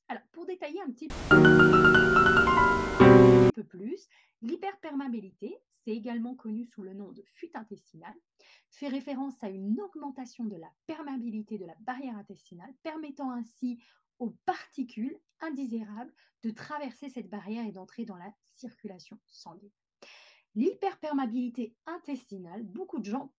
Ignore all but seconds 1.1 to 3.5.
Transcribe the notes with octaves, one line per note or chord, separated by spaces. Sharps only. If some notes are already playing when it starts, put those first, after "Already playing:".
D#3 F#3 A#3 F6
F#6
F6
E6
F6
F#6
E6
F#6
F6
C6
B5
B2 G3 C4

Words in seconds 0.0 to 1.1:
Alors, pour détailler un petit